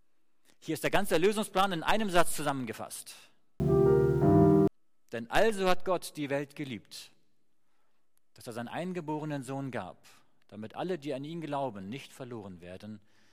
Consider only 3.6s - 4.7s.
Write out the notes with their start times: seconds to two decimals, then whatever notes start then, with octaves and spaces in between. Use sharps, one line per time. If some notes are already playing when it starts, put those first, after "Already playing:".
Already playing: D2 C3 F3
3.68 G4
3.86 A#4
4.22 G2 D#3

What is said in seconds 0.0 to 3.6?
Hier ist der ganze Erlösungsplan in einem Satz zusammengefasst.